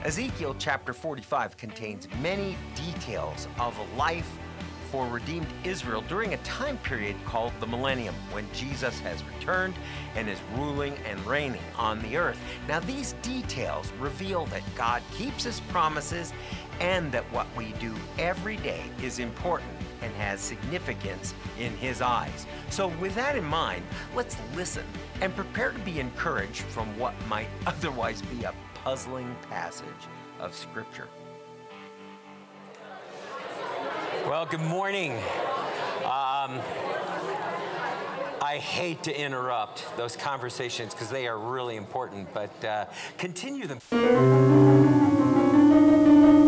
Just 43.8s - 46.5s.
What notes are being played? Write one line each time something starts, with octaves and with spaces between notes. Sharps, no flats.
A#3
B3
C3 C4
C#4
C3 D4
C#4
B2 D4
G#2 C#4
A2
B2 C4
A#2
C#4
A2 D4
D#4
D#4
D4
D#4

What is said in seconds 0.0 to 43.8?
Ezekiel chapter 45 contains many details of life for redeemed Israel during a time period called the millennium, when Jesus has returned and is ruling and reigning on the earth. Now, these details reveal that God keeps his promises and that what we do every day is important and has significance in his eyes. So, with that in mind, let's listen and prepare to be encouraged from what might otherwise be a puzzling passage of Scripture. Well, good morning. Um, I hate to interrupt those conversations because they are really important, but uh, continue them.